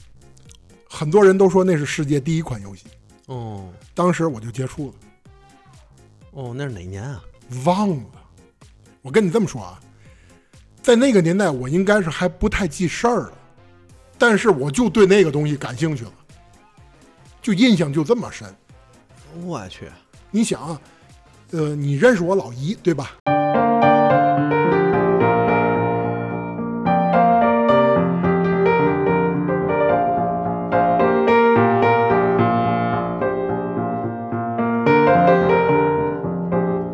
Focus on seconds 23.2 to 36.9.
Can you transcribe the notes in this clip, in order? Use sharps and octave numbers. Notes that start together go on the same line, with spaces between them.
D3 D5 G5
A#3 C5 F5
D3 D5 G5
D3 C5 F5
D3
A#4
F3
G4
A#1 G4
A#2 A#4
A#1 A#4
A#2
A#1
A#1
A#3
F2 D5 G5
A#3 C5 F5
A#3 A#4 D5
C3 A#4 D5
F2
F2 G4
G4
F1
A#4
D3
G4
F2 A#4
D3
G4 C5
F1
A#4 D5
D5
A#1 C5 F5
A#1
A#1
A#1 C5 F5
A#3 G4 C5
A#3 A#4
A#2 G4
A#2 A#4
A#1 G4
A#2
A#1
A#1
A#1 G4 C5
A#1
A#2
A#2
A#2
A#3
D3 A#4
C5 F5
F2
G4 C5
F1
A#4
D3 A#4
F1
F2
A#1 G4 C5